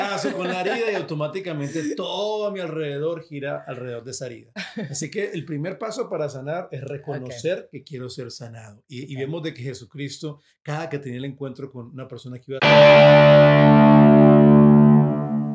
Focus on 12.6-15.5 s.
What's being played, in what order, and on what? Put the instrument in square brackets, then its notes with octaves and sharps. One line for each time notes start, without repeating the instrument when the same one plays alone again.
[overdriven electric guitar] D2 D4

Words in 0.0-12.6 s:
Me caso con la herida y automáticamente todo a mi alrededor gira alrededor de esa herida. Así que el primer paso para sanar es reconocer que quiero ser sanado. Y, vemos de que Jesucristo, cada que tenía el encuentro con una persona que iba